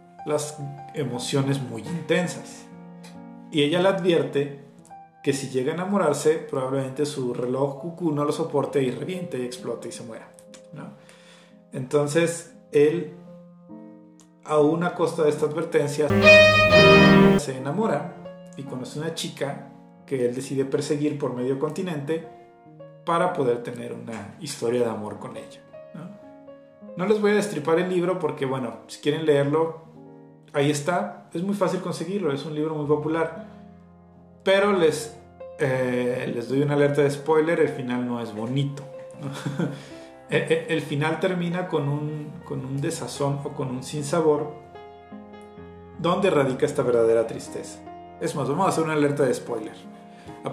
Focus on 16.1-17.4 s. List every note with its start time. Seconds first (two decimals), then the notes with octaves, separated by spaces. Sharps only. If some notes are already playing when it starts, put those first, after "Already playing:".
Already playing: G#2 G3
16.23 D#5
16.70 F2 D#3 G3 D#5